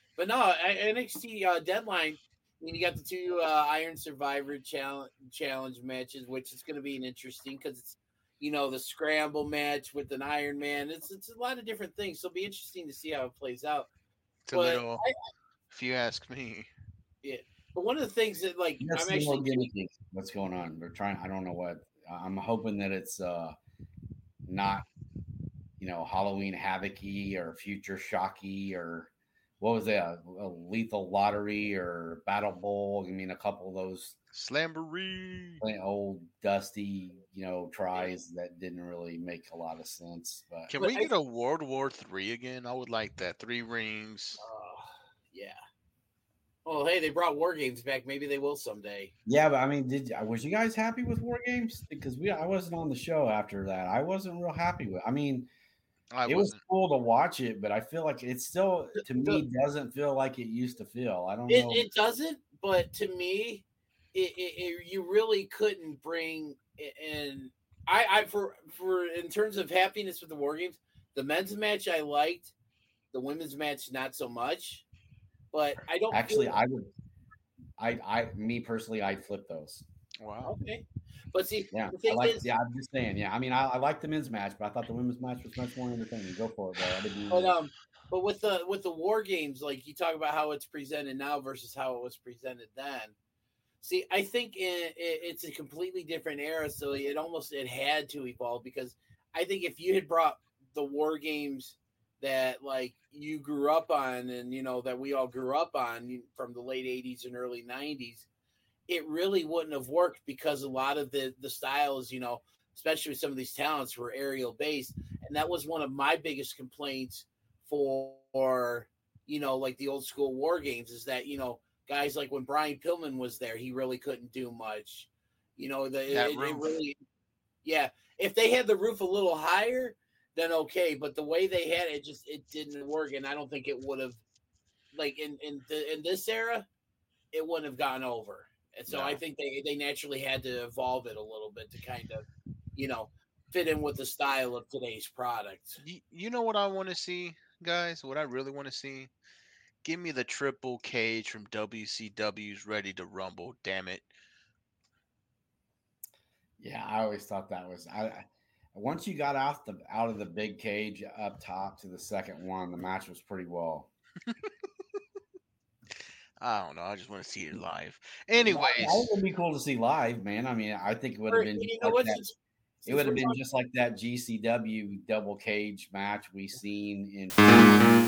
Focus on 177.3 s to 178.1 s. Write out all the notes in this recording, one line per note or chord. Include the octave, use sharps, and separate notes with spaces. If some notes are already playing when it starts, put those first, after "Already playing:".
G#2
A#2
G#2
A#2